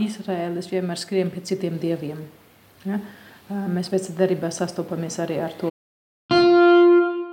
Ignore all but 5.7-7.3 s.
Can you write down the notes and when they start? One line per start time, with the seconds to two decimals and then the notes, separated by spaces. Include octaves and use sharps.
6.31 F4